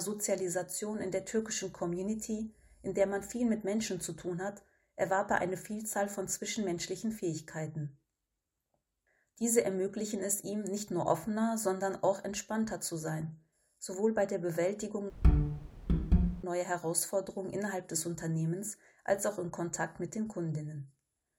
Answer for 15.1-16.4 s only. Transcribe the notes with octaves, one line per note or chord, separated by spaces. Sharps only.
D3
D#3
F3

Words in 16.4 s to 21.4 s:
neuer Herausforderungen innerhalb des Unternehmens als auch im Kontakt mit den Kundinnen.